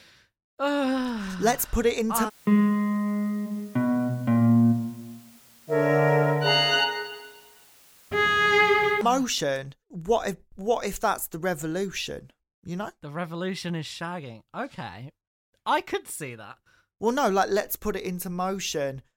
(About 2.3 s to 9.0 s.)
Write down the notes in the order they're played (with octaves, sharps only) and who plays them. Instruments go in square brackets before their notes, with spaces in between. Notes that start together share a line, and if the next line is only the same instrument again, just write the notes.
[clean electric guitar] G#3
B2
A#2
[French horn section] D3 [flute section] A#4 C#5 E5
[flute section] G#4 F5 [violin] A#5 F#6
[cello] G#4